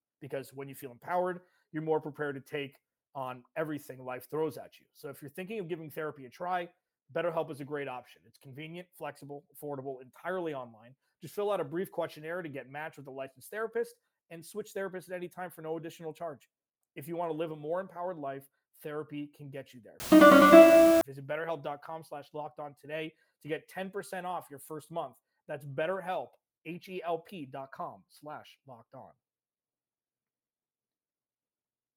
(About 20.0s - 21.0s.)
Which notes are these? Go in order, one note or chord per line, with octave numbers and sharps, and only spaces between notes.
D#4
D4
C#4
D4
E4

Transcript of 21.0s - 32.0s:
Visit betterhelp.com slash locked on today to get 10% off your first month. That's betterhelp, H-E-L-P dot com slash locked on.